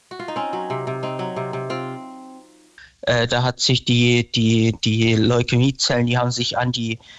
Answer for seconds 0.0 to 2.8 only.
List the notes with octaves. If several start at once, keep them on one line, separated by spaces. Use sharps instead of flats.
F#4
F4
D#4
C4 C#4
F#3
C3
C3
C4 D#4
F#3
C3
C3
C4 F4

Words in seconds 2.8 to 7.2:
Äh, da hat sich die, die, die Leukämiezellen, die haben sich an die